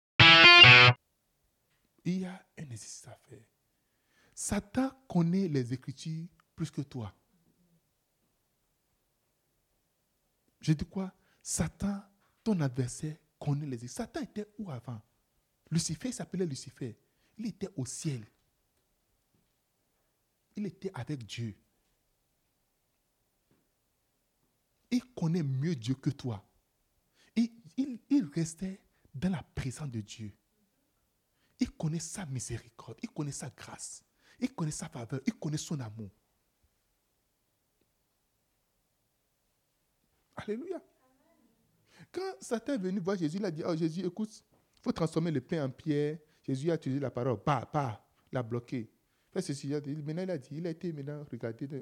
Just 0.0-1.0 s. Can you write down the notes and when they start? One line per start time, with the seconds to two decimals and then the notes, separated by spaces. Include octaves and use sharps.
0.21 E3
0.44 F4
0.64 B2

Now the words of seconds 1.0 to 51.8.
Il y a un exercice à faire. Satan connaît les Écritures plus que toi. Je dis quoi? Satan, ton adversaire, connaît les Écritures. Satan était où avant? Lucifer s'appelait Lucifer. Il était au ciel. Il était avec Dieu. Il connaît mieux Dieu que toi. Il, il restait dans la présence de Dieu. Il connaît sa miséricorde, il connaît sa grâce, il connaît sa faveur, il connaît son amour. Alléluia. Quand Satan est venu voir Jésus, il a dit, oh Jésus, écoute, il faut transformer le pain en pierre. Jésus a utilisé la parole, pas, pas, l'a bloqué. ceci, maintenant il a dit, il a été maintenant regardé,